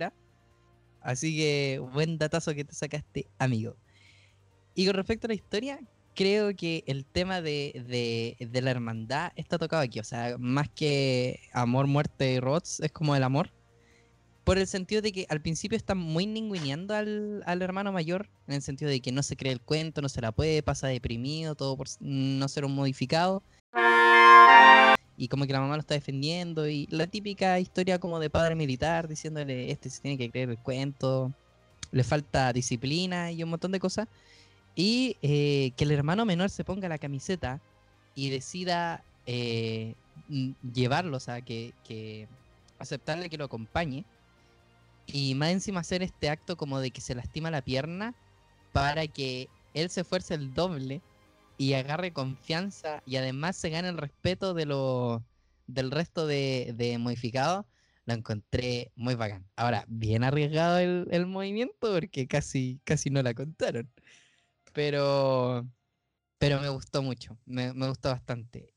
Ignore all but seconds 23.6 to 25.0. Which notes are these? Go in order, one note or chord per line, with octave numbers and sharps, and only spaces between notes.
A#3 F4
C6
A3 C4 G4 A#5